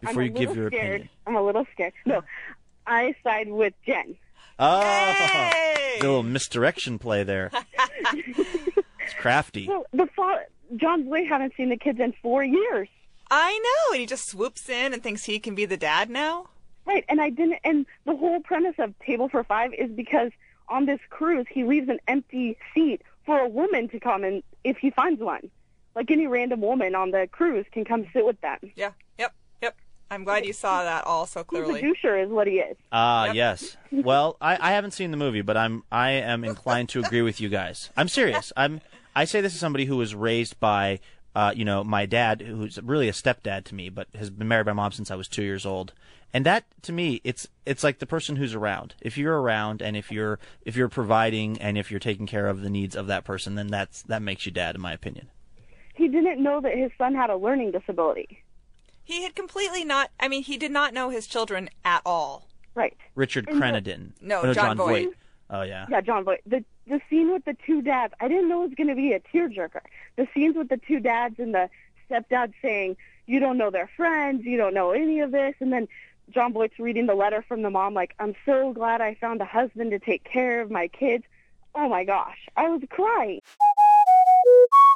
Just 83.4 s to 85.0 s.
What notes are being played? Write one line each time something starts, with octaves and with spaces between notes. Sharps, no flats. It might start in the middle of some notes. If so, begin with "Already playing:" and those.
G#5
G#5
F#5
F#5
B4
C#6